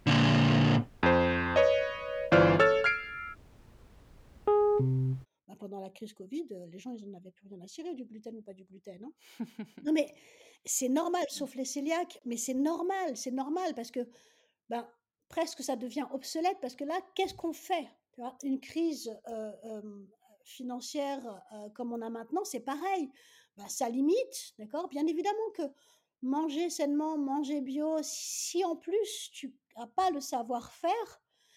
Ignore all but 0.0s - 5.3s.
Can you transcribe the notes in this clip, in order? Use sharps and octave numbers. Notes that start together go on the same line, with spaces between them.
A#2 D3
F2 C5
B4 C#5 D#5
G1 E3 F4 C5 D5 F6
A4 C#5 E6 F6 A6
F6 G#6 C7 D7
G#4
C3